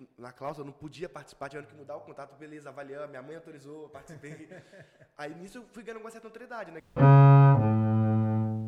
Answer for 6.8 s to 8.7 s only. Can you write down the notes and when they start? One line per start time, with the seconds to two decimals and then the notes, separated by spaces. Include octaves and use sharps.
6.98 C#3
7.59 A2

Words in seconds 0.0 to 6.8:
na cláusula não podia participar, tiveram que mudar o contato, beleza, avaliamos, minha mãe autorizou, participei. aí nisso eu fui ganhando uma certa autoridade, né?